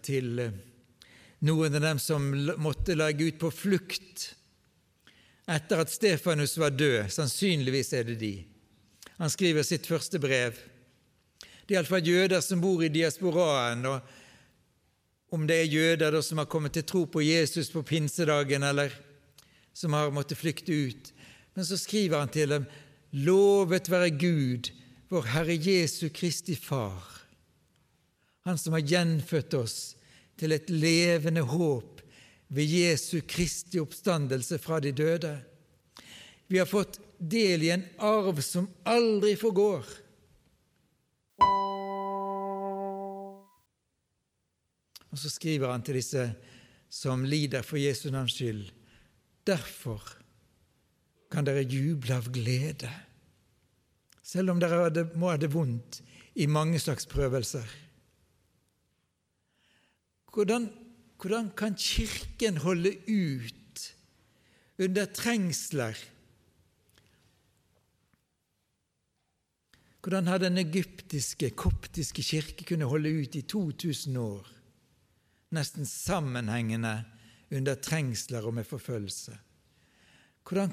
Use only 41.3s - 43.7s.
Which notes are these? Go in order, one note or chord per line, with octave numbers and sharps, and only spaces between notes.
G3 B5